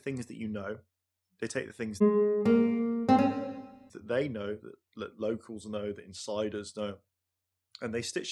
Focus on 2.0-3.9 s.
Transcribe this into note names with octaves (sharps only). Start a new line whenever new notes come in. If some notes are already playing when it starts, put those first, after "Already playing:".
Already playing: G#3
A#3
C4
C#4